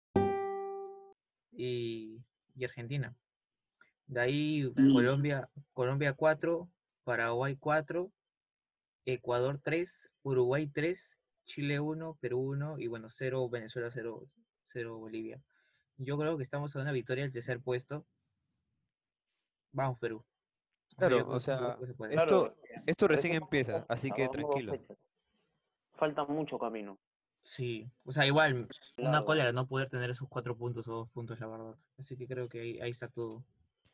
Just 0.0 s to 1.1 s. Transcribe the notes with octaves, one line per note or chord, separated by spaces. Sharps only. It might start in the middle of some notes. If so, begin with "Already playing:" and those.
G4